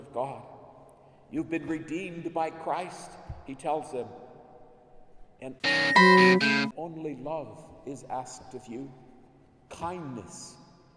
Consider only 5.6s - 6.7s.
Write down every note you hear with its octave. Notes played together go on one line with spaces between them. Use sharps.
D#3 C#4 A#6
F#3 C5 B5
D#2 C3
C#3 A3 G6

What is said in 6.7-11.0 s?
only love is asked of you. Kindness